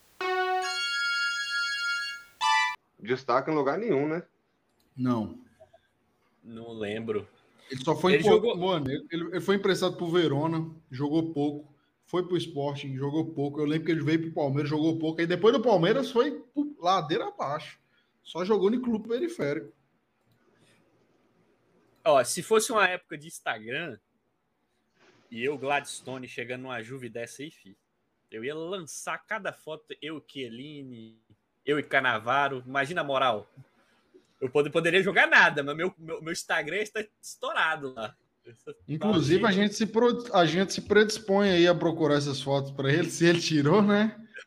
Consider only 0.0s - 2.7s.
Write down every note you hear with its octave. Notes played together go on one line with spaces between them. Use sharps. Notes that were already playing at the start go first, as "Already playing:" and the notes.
F#4
F6 G#6 C#7
A5 B5 D6